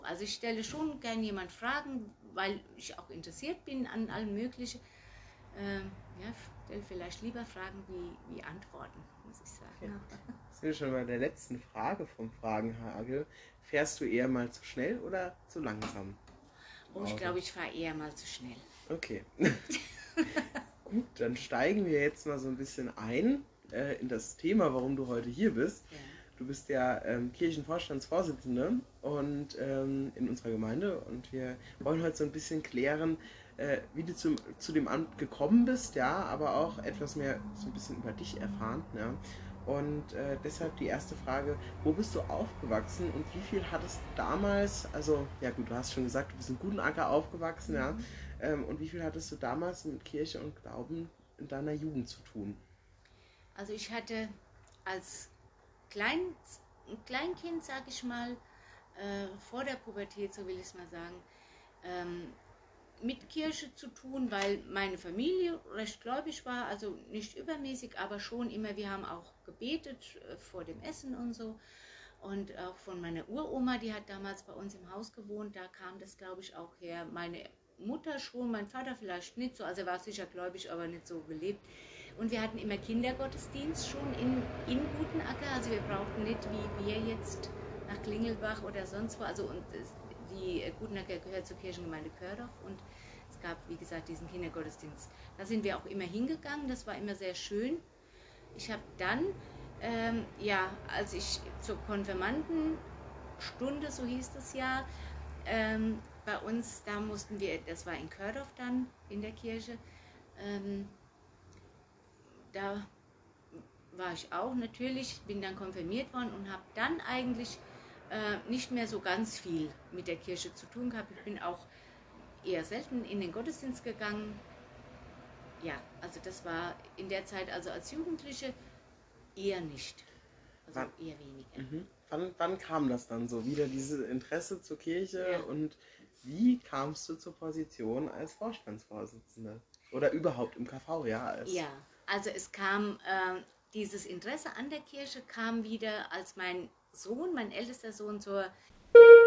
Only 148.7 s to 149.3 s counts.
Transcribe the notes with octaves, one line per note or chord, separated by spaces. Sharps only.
A#4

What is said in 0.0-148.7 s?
Also ich stelle schon gern jemand Fragen, weil ich auch interessiert bin an allem Möglichen. Ähm, ja, stelle vielleicht lieber Fragen wie, wie Antworten, muss ich sagen. Okay. Sind wir schon bei der letzten Frage vom Fragenhagel. Fährst du eher mal zu schnell oder zu langsam? Oh, ich glaube, ich fahre eher mal zu schnell. Okay. Gut, dann steigen wir jetzt mal so ein bisschen ein äh, in das Thema, warum du heute hier bist. Ja. Du bist ja ähm, Kirchenvorstandsvorsitzende und ähm, in unserer Gemeinde und wir wollen heute so ein bisschen klären, äh, wie du zum, zu dem Amt gekommen bist, ja, aber auch etwas mehr so ein bisschen über dich erfahren. Ja. Und äh, deshalb die erste Frage, wo bist du aufgewachsen und wie viel hattest du damals, also ja gut, du hast schon gesagt, du bist in guten Acker aufgewachsen, mhm. ja, ähm, und wie viel hattest du damals mit Kirche und Glauben in deiner Jugend zu tun? Also ich hatte als Klein, Kleinkind, sag ich mal, äh, vor der Pubertät, so will ich es mal sagen, ähm, mit Kirche zu tun, weil meine Familie recht gläubig war, also nicht übermäßig, aber schon immer, wir haben auch gebetet äh, vor dem Essen und so. Und auch von meiner Uroma, die hat damals bei uns im Haus gewohnt, da kam das, glaube ich, auch her. Meine Mutter schon, mein Vater vielleicht nicht so, also er war sicher gläubig, aber nicht so gelebt. Und wir hatten immer Kindergottesdienst schon in, in Gutenacker. Also wir brauchten nicht wie wir jetzt nach Klingelbach oder sonst wo. Also und die Gutenacker gehört zur Kirchengemeinde Kördorf und es gab, wie gesagt, diesen Kindergottesdienst. Da sind wir auch immer hingegangen. Das war immer sehr schön. Ich habe dann, ähm, ja, als ich zur Konfirmandenstunde, so hieß das ja, ähm, bei uns, da mussten wir, das war in Kördorf dann in der Kirche, ähm, da war ich auch natürlich, bin dann konfirmiert worden und habe dann eigentlich äh, nicht mehr so ganz viel mit der Kirche zu tun gehabt. Ich bin auch eher selten in den Gottesdienst gegangen. Ja, also das war in der Zeit, also als Jugendliche eher nicht. Also Wann- eher weniger. Mhm. Wann, wann kam das dann so? Wieder dieses Interesse zur Kirche Ja. und wie kamst du zur Position als Vorstandsvorsitzende? Oder überhaupt im KV, ja? Als, Ja, also es kam, ähm, dieses Interesse an der Kirche kam wieder, als mein Sohn, mein ältester Sohn, zur,